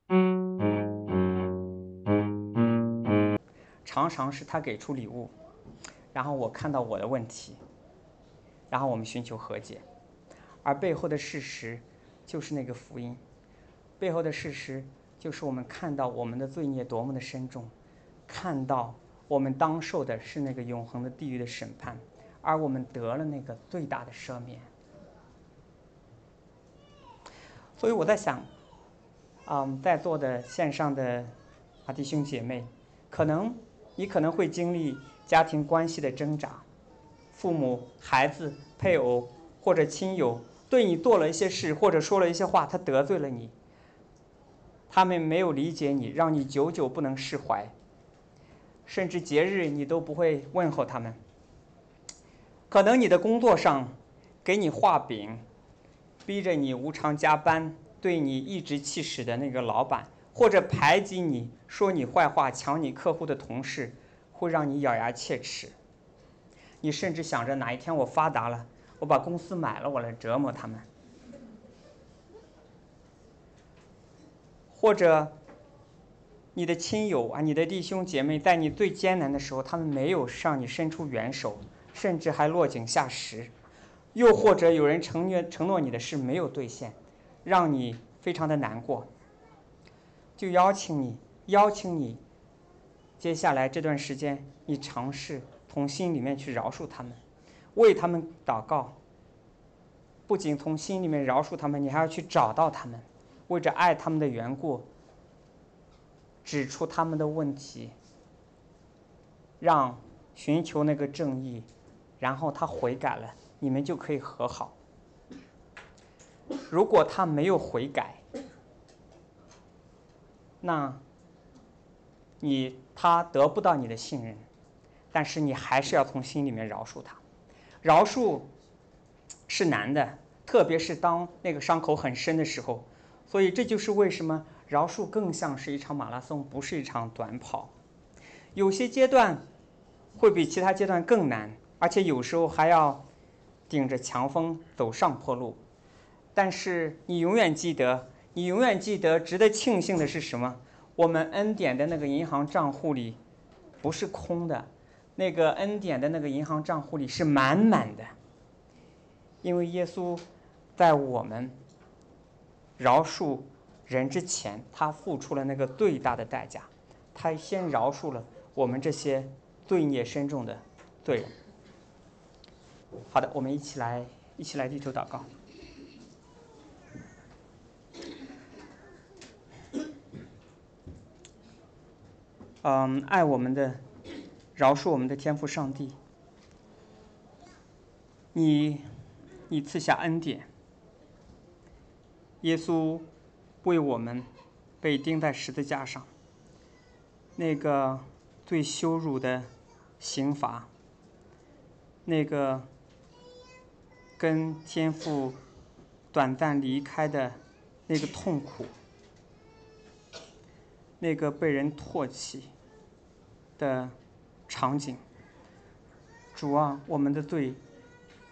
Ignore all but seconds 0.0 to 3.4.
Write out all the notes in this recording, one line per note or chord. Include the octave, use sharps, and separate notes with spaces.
F#3
G#2
F#2
G#2
A#2
G#2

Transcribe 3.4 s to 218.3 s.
常常是他给出礼物，然后我看到我的问题，然后我们寻求和解，而背后的事实就是那个福音，背后的事实。就是我们看到我们的罪孽多么的深重，看到我们当受的是那个永恒的地狱的审判，而我们得了那个最大的赦免。所以我在想，嗯，在座的线上的啊弟兄姐妹，可能你可能会经历家庭关系的挣扎，父母、孩子、配偶或者亲友对你做了一些事，或者说了一些话，他得罪了你。他们没有理解你，让你久久不能释怀，甚至节日你都不会问候他们。可能你的工作上给你画饼，逼着你无偿加班，对你颐指气使的那个老板，或者排挤你、说你坏话、抢你客户的同事，会让你咬牙切齿。你甚至想着哪一天我发达了，我把公司买了，我来折磨他们。或者，你的亲友啊，你的弟兄姐妹，在你最艰难的时候，他们没有向你伸出援手，甚至还落井下石；又或者有人承诺承诺你的事没有兑现，让你非常的难过。就邀请你，邀请你，接下来这段时间，你尝试从心里面去饶恕他们，为他们祷告。不仅从心里面饶恕他们，你还要去找到他们。为着爱他们的缘故，指出他们的问题，让寻求那个正义，然后他悔改了，你们就可以和好。如果他没有悔改，那，你他得不到你的信任，但是你还是要从心里面饶恕他。饶恕是难的，特别是当那个伤口很深的时候。所以这就是为什么饶恕更像是一场马拉松，不是一场短跑。有些阶段会比其他阶段更难，而且有时候还要顶着强风走上坡路。但是你永远记得，你永远记得，值得庆幸的是什么？我们恩典的那个银行账户里不是空的，那个恩典的那个银行账户里是满满的，因为耶稣在我们。饶恕人之前，他付出了那个最大的代价，他先饶恕了我们这些罪孽深重的罪人。好的，我们一起来，一起来低头祷告。嗯，爱我们的，饶恕我们的天赋上帝，你，你赐下恩典。耶稣为我们被钉在十字架上，那个最羞辱的刑罚，那个跟天父短暂离开的那个痛苦，那个被人唾弃的场景，主啊，我们的罪